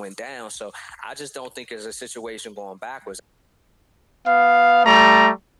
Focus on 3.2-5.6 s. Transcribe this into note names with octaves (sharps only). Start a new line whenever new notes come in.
B3 F5
G3 A3 A#5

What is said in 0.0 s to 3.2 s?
went down. So I just don't think there's a situation going backwards.